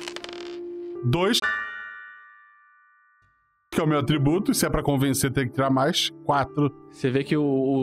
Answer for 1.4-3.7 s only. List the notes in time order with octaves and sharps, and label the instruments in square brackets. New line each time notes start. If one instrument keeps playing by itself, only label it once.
[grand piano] D6 F6 F#6 A6 A#6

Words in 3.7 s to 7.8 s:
que é o meu atributo, e se é pra convencer tem que tirar mais. Quatro. Você vê que o,